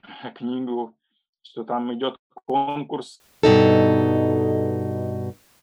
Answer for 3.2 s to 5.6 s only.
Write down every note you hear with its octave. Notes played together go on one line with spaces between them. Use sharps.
G2 B2 D#4 A4